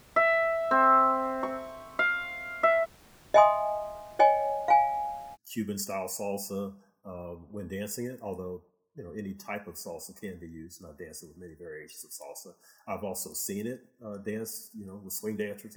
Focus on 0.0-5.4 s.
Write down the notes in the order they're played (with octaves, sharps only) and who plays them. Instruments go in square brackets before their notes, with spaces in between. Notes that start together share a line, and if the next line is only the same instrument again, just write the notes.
[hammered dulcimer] E5
C4
C#6
F5
E5
[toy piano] D#5 E5 G5 G#5 C6 D#6
C#5 D#5 G5 G#5
F5 G#5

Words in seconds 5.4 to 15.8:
Cuban style salsa uh, when dancing it, although you know any type of salsa can be used, and I've danced it with many variations of salsa. I've also seen it uh, dance, you know, with swing dancers.